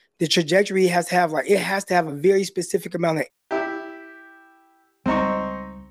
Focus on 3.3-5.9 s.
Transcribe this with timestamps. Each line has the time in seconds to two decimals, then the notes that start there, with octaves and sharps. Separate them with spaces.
3.51 E4 G4
5.06 C#2 G3 C4 D#4 C#6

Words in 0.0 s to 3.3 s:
The trajectory has to have like it has to have a very specific amount of